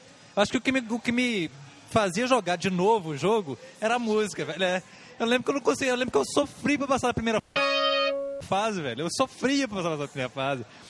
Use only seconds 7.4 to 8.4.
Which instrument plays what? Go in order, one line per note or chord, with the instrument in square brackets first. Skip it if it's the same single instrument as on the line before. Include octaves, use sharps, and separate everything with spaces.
[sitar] C#4 [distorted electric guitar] D#5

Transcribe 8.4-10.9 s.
fase, velho. Eu sofria pra passar a primeira fase.